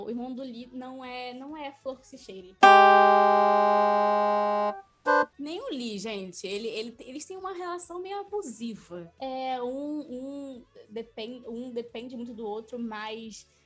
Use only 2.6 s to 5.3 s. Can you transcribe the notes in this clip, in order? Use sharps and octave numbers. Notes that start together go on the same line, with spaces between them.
G#3 G4
D4 B4 C5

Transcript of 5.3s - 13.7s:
Nem o Lee, gente. Ele, ele, eles têm uma relação meio abusiva. É, um, um, depende, um depende muito do outro, mas